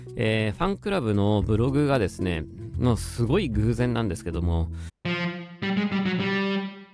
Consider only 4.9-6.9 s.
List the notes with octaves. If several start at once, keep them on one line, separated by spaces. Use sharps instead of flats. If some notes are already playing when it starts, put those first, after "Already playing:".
F3
G3
G#3
G3
F#3
G3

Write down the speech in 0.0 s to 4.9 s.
えー、ファンクラブのブログがですね、のすごい偶然なんですけども、